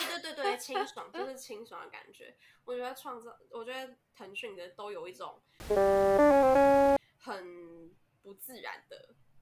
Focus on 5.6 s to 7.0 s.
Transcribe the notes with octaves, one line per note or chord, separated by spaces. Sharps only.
G#3
G3
D4
C#4
C4
C#4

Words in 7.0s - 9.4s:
很不自然的